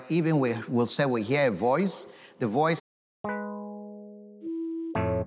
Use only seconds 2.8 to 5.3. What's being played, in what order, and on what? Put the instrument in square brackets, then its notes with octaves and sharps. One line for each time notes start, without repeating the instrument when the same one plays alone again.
[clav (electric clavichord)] G#3 B4
[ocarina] E4
[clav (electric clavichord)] F2 A2 A3 [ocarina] C#5